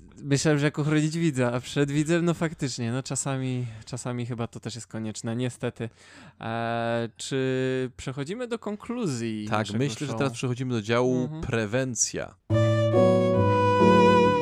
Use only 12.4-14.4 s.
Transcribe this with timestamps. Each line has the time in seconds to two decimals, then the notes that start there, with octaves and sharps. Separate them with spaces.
12.50 A2 D5
12.93 F#3 B3 F#4 C#5
13.36 G#2 B4
13.80 F#3 A3 E4 G#4
14.23 D3